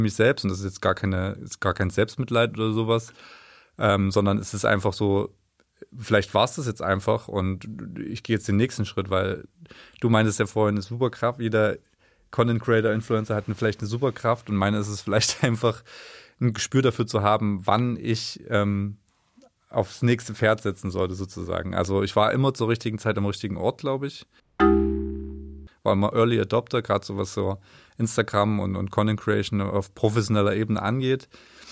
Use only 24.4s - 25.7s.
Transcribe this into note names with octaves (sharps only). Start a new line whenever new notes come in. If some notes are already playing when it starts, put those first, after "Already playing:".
D2 G#3 E4 G4 D#6 A6